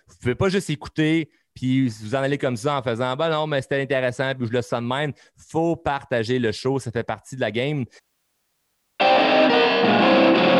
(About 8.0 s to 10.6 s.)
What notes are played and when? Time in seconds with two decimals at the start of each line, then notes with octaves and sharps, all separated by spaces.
9.01 G4 C5 D5 G5
9.18 C4 D#4 A4 D#5
9.50 A#4 F#5
9.83 G2 A#2 G#3
10.00 C4 E4 F#4 G4 C5 C#5
10.35 C#3 F3 F#3 A3 C4 F#4